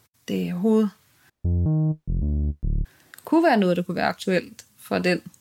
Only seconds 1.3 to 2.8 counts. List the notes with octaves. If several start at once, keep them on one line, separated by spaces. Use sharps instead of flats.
F2
D#3
F1
D2
D1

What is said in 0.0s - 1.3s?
det overhovedet